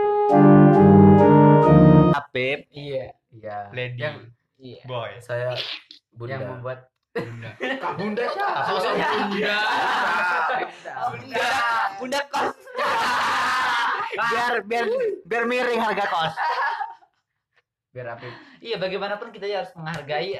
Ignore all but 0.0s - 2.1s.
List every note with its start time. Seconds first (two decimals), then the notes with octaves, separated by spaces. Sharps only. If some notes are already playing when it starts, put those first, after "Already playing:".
Already playing: G#4
0.30 D3 G3 D4 F4 G4
0.75 G2 D#3 G3 G#4
1.19 D3 G#3 D4 A#4
1.63 D#2 D3 F3 A#3 D#4 D#5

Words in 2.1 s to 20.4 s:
Apep, Iya. Iya. lady, Yang- Iya. boy. Saya bunda. Yang membuat Bunda. Kak Bunda siapa? Sosok Bunda. bunda. Bunda, Bunda kos. biar biar biar miring harga kos. Biar Apip. Iya, bagaimanapun kita harus menghargai